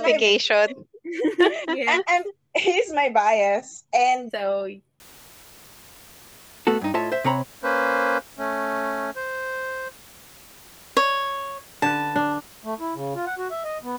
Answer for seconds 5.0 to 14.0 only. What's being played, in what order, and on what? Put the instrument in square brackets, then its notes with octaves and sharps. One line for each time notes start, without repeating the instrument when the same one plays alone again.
[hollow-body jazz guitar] A3 B3 F#4 A4
G2 D#4
A2 F4 C#5 D#5 E5 A5
C5 E5
C3 C4 C#5 A#5 B5
[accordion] A#3 C#4 B4 C5
A3 C#4
C5
[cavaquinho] C#5
[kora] D3 B4 [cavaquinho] A5
[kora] D4
[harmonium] A3
E4
C#3
F4
F#5
F#4
E5
D#5
B3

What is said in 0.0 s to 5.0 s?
clarification. yeah. And, and he's my bias and So